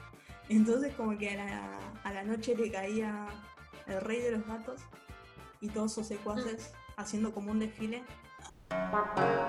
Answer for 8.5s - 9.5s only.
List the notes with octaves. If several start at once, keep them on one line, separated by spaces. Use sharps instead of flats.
F#2
G#3
C#3 F#3 A#3